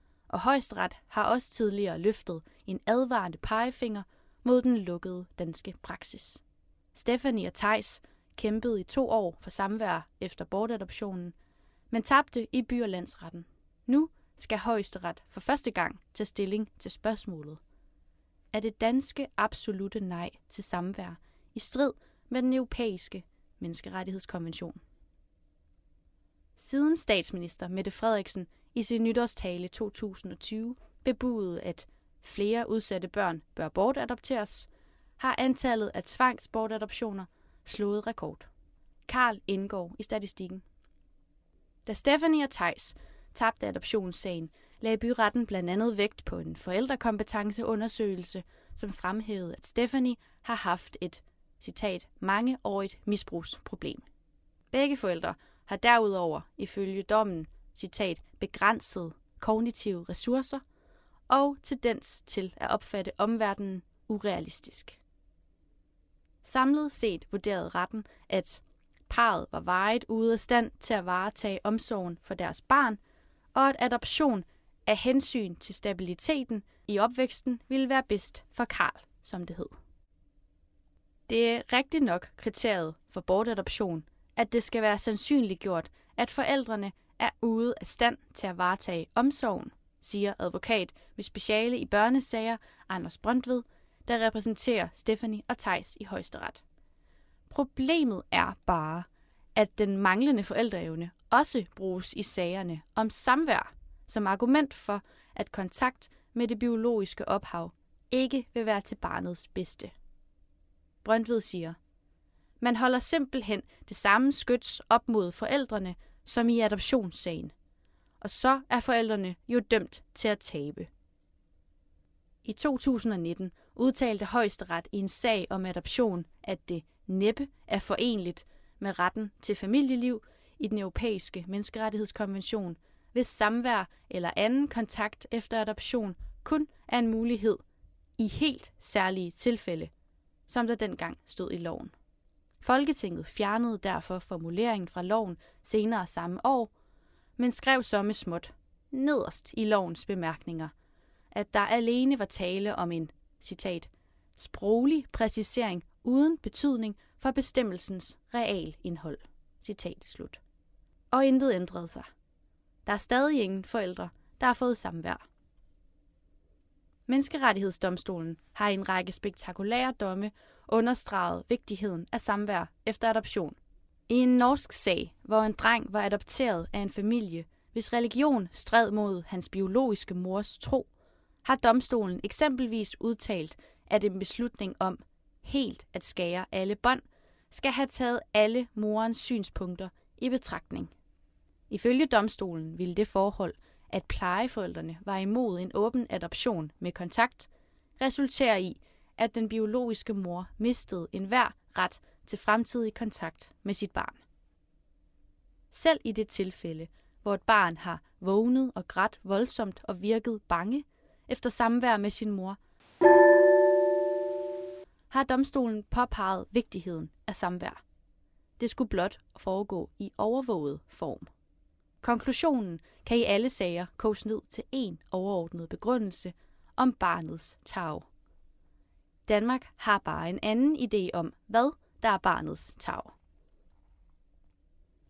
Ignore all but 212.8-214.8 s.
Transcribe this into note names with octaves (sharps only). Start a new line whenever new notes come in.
F4 F#4 D5 A5 A6